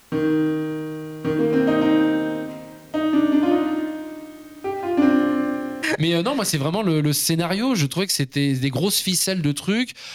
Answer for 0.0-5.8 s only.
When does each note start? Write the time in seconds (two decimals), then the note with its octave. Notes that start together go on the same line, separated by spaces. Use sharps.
0.12 D#3
1.25 D#3
1.39 A#3
1.53 C4
1.67 D#4
1.81 D#4
2.94 D#4
3.13 D4
3.32 D4
3.43 F4
3.51 D#4
4.64 G4
4.83 F4
4.97 D4
5.02 C4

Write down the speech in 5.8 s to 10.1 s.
Mais non, moi, c'est vraiment le, scénario. Je trouvais que c'était des grosses ficelles de trucs.